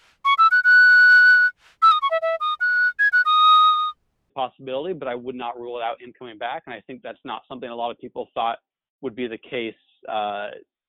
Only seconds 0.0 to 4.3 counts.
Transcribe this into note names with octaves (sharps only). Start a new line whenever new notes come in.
C#6
E6
F#6
F#6
E6
D#6
C#6
E5
E5
D#6
F#6
G#6
F#6
D#6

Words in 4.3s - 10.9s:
possibility, but I would not rule it out him coming back. And I think that's not something a lot of people thought would be the case uh,